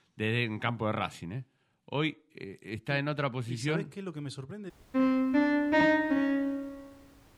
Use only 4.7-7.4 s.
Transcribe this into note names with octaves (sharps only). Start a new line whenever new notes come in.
C4
D4
D#4
C#4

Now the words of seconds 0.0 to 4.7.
desde en campo de Racing. ¿eh? Hoy eh, está en otra ¿Y posición. sabes qué es lo que me sorprende?